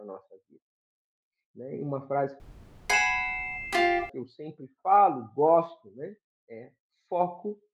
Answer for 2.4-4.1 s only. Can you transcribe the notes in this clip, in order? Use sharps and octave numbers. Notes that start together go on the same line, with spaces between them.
F#5 G#5 B5 C7 E7
F4 G4